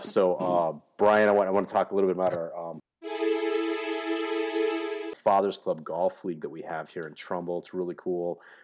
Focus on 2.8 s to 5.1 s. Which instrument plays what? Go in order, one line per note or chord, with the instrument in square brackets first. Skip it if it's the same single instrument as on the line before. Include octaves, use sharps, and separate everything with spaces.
[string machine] E4 G#4 A4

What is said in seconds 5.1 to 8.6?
Fathers Club Golf League that we have here in Trumbull. It's really cool.